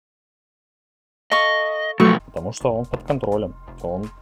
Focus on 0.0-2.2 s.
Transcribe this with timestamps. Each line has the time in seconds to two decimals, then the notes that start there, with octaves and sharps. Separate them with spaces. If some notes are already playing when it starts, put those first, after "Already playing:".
1.32 A4 D#5 F5 C#6
2.00 B2 F3 F#3 A3 C#6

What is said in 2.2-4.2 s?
Потому что он под контролем. Он